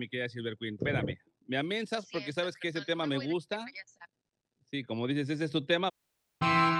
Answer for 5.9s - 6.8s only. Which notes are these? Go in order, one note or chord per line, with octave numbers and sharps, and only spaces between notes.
E3 G5 C6 E6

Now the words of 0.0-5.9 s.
mi querida Silver Queen. Espérame. Me amensas Sí, porque sabes que ese tema me gusta. Sí, como dices, ese es tu tema.